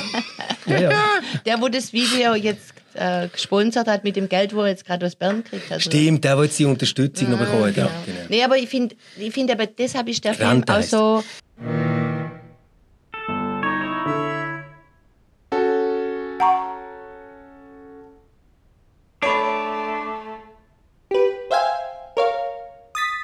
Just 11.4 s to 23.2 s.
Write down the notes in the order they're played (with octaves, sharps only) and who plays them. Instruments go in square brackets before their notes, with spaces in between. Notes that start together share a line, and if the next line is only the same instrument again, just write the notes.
[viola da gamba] A#2 D#3 E3
[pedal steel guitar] A4
[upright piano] G1
[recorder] D#4 [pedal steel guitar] C#5
[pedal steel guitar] E4 C#5
[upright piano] D3 [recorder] E5
[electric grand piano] C#4 F#4 A4
[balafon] F#5 A#5 C#6
[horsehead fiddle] A3 [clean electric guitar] D4 [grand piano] C#5 B5
[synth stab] G4 B4
C5 E5 F5 G5 G#5
A#4 C#5 F5
D#6 A6 B6